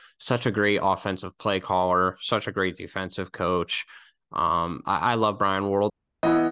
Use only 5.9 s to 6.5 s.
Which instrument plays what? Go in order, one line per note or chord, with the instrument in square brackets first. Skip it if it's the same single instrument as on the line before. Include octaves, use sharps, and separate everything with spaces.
[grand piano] E3 B3 E4 D#5